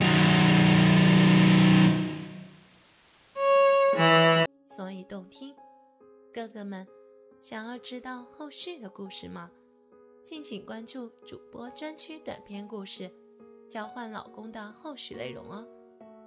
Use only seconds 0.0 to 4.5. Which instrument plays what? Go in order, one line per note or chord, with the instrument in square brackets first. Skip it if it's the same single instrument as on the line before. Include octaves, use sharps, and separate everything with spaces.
[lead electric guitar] D#3 F#3
[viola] C#5
E3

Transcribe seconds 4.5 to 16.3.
所以动听。哥哥们，想要知道后续的故事吗？敬请关注主播专区短篇故事《交换老公》的后续内容哦。